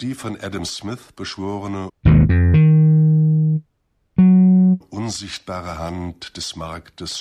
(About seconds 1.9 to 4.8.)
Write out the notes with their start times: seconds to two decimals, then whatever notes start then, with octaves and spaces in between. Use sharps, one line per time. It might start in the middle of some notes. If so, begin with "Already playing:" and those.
2.05 G#1 D#2 G#2 B2
2.29 F2
2.54 D#3
4.18 F#3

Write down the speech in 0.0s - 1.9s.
die von Adam Smith beschworene